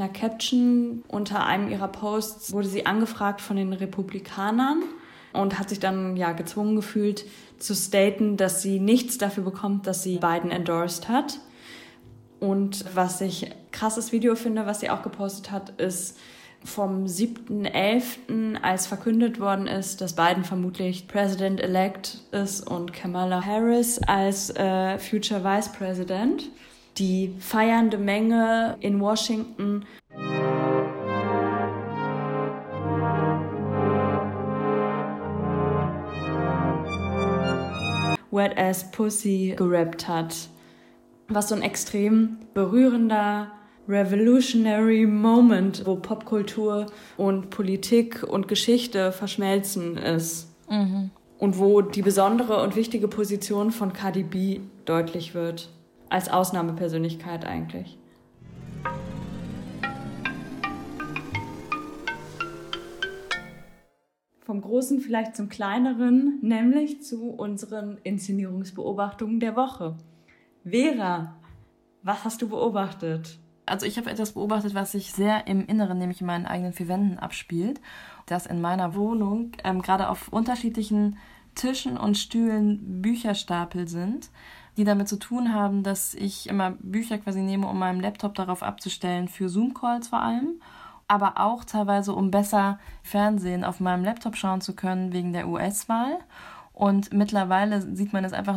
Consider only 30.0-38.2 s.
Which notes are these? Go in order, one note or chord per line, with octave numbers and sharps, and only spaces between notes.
C3 D#3 G3 C4 D#5
G#2 G3 A#3 C5
D3 G#3 C4 A#4
G2 D#3 A#3 C5
G#4
G2 D3 G#3 C4 G#4
G4
G#4
D3 G#3 C4 G4
G#4
A#4
F2 D3 G#3 A#4
C5
C5
F2 C3 D#3 A#3 D#5
F2 C3 G3 D6
D6
F6
G2 D#3 A#3 D#6